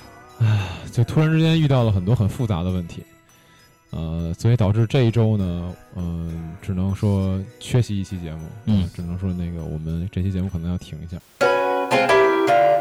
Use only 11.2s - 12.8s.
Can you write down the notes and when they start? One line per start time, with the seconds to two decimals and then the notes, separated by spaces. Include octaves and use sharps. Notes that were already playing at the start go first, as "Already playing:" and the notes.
11.41 C#4 F#4 B4
11.91 G#3 C4 F4 A5
12.09 E4 G4 A#4 E5
12.47 D3 F4 A#5